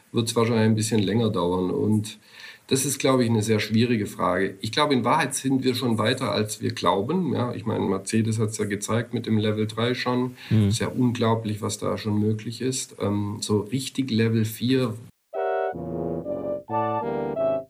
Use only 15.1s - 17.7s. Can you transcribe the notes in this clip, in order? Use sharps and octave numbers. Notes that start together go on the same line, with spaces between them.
G4 A#4 C#5 D5 E5 F#5
E2 A#2 C#3
F#1 C2 A#2 C#3 D5
A2 D5 F#5 A5
D2 D3 E3 G3 A#3 B3
G#1 C3 C#4 E5